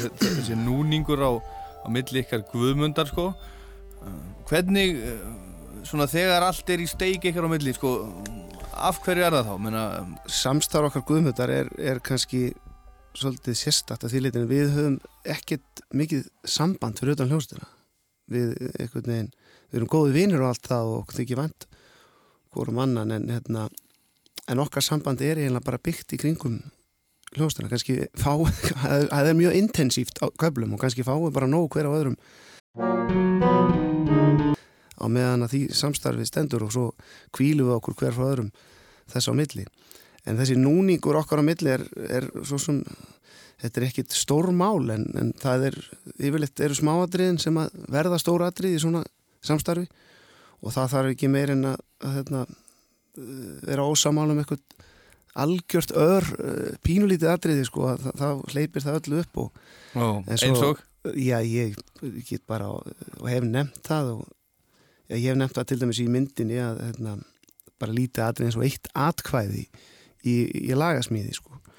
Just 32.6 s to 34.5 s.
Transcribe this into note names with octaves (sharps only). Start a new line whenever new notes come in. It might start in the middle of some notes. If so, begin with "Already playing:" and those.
A#2 F#3 A#3
F#3
B2 F3 F#3 B3
F3
D#3
A#2 D3 G#3 D#4
D3